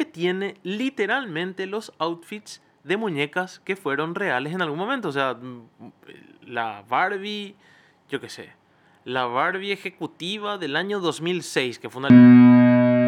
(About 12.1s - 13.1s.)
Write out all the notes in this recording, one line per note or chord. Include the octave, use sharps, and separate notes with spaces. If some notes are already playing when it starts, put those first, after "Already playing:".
Already playing: B2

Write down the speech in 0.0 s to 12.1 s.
tiene literalmente los outfits de muñecas que fueron reales en algún momento. O sea, la Barbie, yo qué sé, la Barbie ejecutiva del año 2006, que fue una